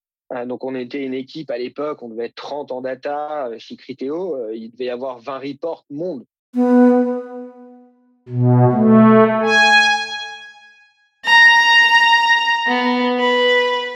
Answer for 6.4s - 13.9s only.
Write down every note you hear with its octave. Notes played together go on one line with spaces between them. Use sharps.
B3
B2
A3
G#5
A#5
B3
B4